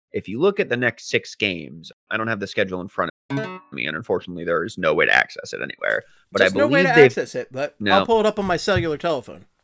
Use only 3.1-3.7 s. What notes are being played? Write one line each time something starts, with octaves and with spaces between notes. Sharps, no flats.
C#3
A3
F#3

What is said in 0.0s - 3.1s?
if you look at the next six games, I don't have the schedule in front